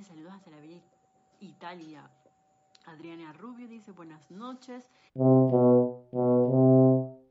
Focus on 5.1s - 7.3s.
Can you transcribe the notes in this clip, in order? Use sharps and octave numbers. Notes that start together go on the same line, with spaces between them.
C3
B2
B2
C3